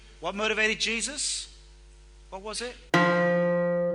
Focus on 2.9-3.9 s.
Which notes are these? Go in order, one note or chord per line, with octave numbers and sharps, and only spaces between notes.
F3